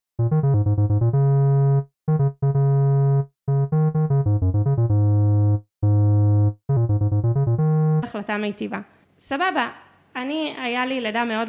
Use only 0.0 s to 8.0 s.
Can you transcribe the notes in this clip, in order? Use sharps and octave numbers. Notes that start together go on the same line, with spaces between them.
A#2
D#3
C#3
G#2
G#2
G#2
G#2
A#2
C#3
D#3
C#3
C#3
C#3
C#3
D#3
D#3
C#3
G#2
F#2
G#2
C#3
A#2
G#2
G#2
C#3
A#2
G#2
G#2
G#2
A#2
C#3
A#2
D#3